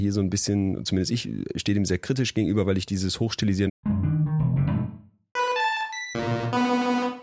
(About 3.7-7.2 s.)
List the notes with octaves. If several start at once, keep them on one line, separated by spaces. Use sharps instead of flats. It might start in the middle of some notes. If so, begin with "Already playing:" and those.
F#2 G#3
D#3 D4
D#3
E1
F#1 C3
F2 G#2 B2 A3
B4
A5
B6
A#2
B3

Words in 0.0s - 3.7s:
hier so ein bisschen, zumindest ich stehe dem sehr kritisch gegenüber, weil ich dieses Hochstilisieren